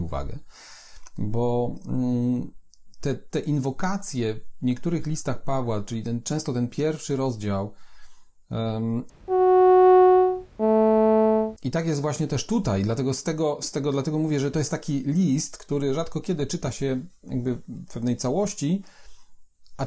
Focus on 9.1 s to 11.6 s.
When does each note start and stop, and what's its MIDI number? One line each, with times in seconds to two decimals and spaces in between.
9.31 10.40 66
10.61 11.48 57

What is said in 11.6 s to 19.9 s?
i tak jest właśnie też tutaj, dlatego z tego, z tego, dlatego mówię, że to jest taki list, który rzadko kiedy czyta się jakby w pewnej całości, a